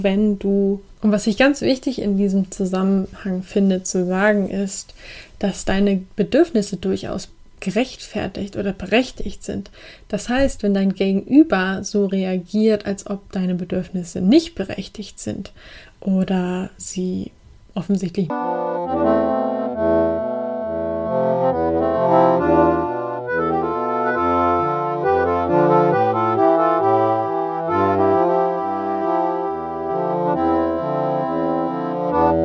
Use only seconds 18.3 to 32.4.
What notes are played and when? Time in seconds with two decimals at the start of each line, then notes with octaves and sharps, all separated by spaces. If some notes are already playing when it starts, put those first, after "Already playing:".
Already playing: B3 D4
18.40 F3
18.84 E2 C4
18.93 D4
19.02 A3 C4
19.29 B2
19.73 E2 A3
20.17 B2
20.61 E2
21.05 C3 F3
21.40 C4
21.49 E2 B3
21.73 B3
21.79 A3 C4
21.94 C3 F3
22.08 C4 E4
22.38 E2 D4 F4
22.82 B2
23.26 E2 B4
23.38 A4
23.50 G4
23.61 F4 A4
23.70 B2
24.05 B4
24.14 F2 F4 A4
24.59 D3 F3
25.03 F2 G4 B4
25.25 F4 A4
25.47 D3 F3 D4 F4
25.69 F4 A4
25.91 A2 G4 B4
26.13 F4 A4
26.35 E3 E4 G4
26.58 F4 A4
26.80 A2 E4 G4
27.24 E3
27.68 G2 F4 A4
27.97 E4 G4
28.12 F3
28.20 F4
28.27 E4 G4
28.57 G2
29.01 F3
29.45 E2
29.88 D3 F3
30.25 D4
30.33 E2 C4 E4
30.77 D3 F3
31.22 E2
31.66 D3 F3
32.10 E2 B3 D4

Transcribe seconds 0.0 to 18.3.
wenn du. Und was ich ganz wichtig in diesem Zusammenhang finde zu sagen ist, dass deine Bedürfnisse durchaus gerechtfertigt oder berechtigt sind. Das heißt, wenn dein Gegenüber so reagiert, als ob deine Bedürfnisse nicht berechtigt sind oder sie offensichtlich